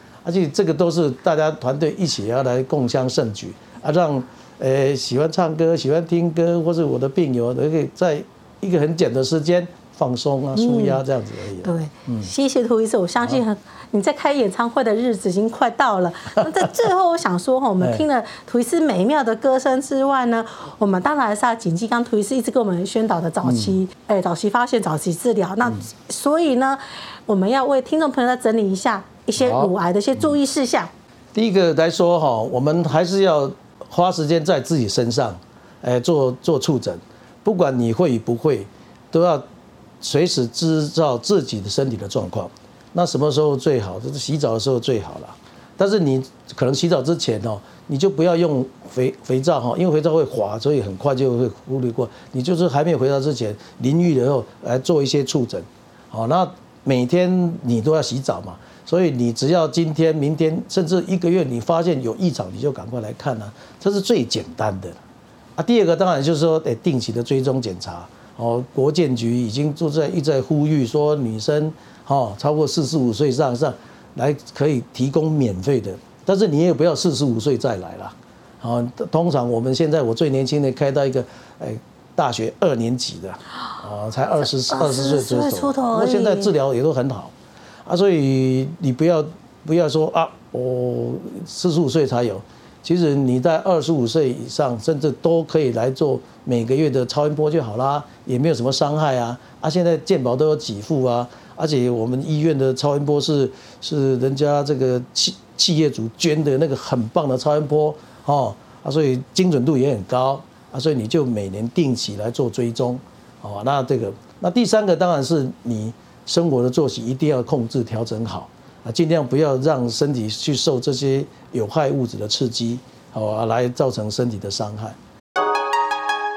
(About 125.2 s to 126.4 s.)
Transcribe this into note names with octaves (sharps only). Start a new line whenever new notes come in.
D#4 G#4 C#5 F#5
G#5
A#5
G#5
G#5